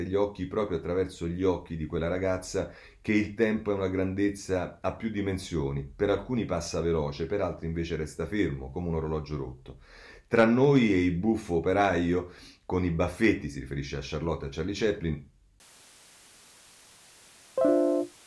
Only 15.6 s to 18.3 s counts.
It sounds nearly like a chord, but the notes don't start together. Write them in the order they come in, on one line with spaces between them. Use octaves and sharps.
C5 E5 D4 F4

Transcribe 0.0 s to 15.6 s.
agli occhi, proprio attraverso gli occhi di quella ragazza, che il tempo è una grandezza a più dimensioni. Per alcuni passa veloce, per altri invece resta fermo, come un orologio rotto. Tra noi e il buffo operaio, con i baffetti, si riferisce a Charlotte e a Charlie Chaplin,